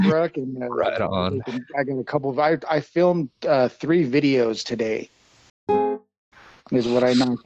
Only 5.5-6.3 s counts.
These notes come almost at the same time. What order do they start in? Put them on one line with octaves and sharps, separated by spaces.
G#4 C4 A3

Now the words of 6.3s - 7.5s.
Is what I knocked